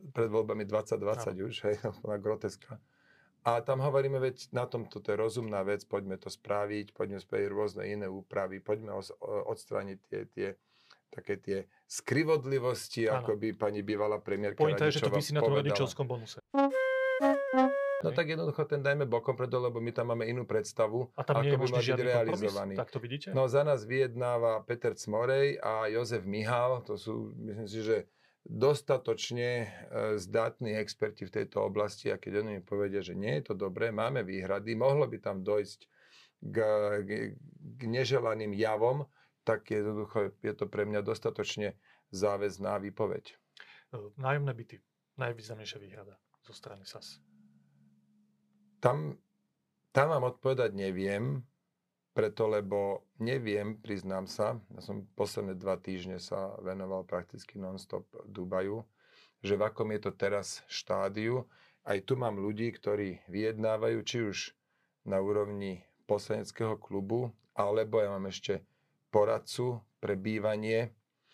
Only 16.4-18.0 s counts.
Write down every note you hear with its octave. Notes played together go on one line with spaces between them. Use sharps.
C#4
C5
C#4 D#5
C#5
C5
C4
C#5